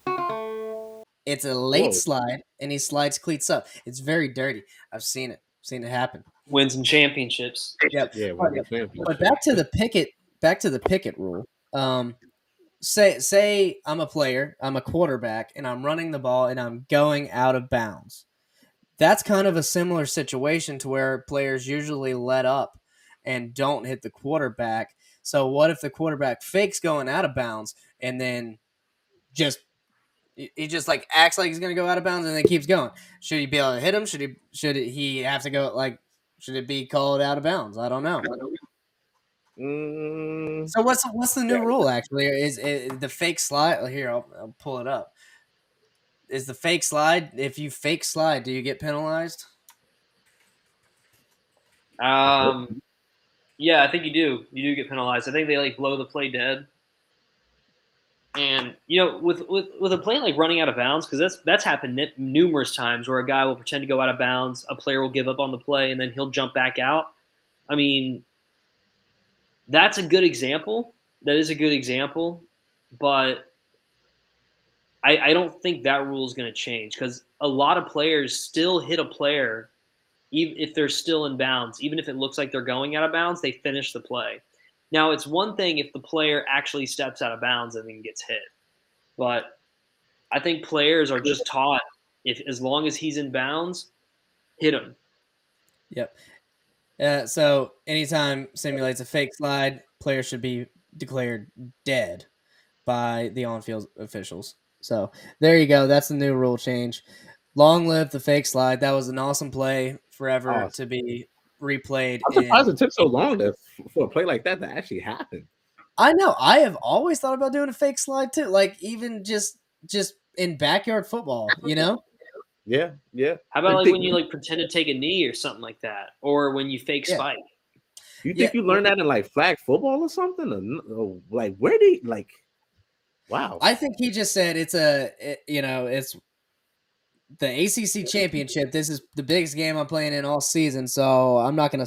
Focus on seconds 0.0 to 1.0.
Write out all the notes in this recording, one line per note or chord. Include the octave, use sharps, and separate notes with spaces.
F#4
F4
A3